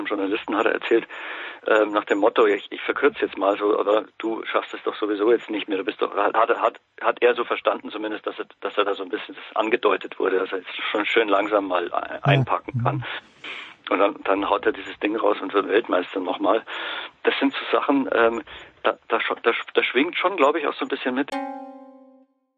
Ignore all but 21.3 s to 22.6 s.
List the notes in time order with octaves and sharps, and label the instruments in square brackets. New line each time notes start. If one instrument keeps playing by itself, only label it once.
[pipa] C4 C#4